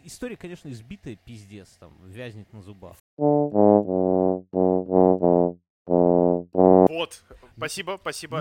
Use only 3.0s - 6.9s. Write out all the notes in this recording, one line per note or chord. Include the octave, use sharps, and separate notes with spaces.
D3
G#2
F#2
F#2
F#2
F2
F2
F#2